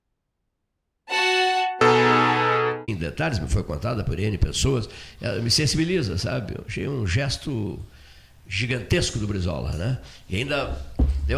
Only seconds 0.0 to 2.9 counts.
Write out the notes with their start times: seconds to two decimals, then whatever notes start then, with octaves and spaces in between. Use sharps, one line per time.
1.10 F#4 F#5 A5
1.81 B2 B3 D#4 G#4 A4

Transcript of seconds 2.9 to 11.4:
em detalhes, me foi contada por N pessoas, me sensibiliza, sabe? Eu achei um gesto gigantesco do Brizola, né? E ainda deu